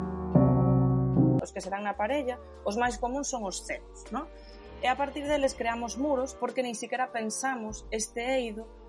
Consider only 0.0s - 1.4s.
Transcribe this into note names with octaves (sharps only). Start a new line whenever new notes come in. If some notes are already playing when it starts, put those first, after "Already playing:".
Already playing: D#2 F#3
C2 C3 F#3 D5
C3 D#3 F#3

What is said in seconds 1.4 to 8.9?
Os que se dan na parella, os máis comuns son os celos, non? e a partir deles creamos muros porque nin siquiera pensamos este eido